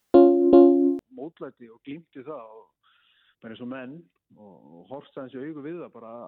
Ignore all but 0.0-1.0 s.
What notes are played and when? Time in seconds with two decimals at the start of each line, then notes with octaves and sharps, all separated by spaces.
0.14 C#4 F4
0.53 C#4 F4